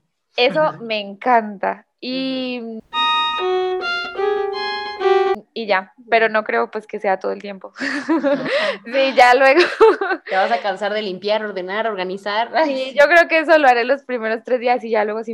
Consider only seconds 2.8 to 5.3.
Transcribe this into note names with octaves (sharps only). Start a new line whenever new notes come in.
A#5 D#6
F#4
F5
G4 G#4
G#5 C6
F#4 G4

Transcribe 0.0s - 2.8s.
eso me encanta. Y,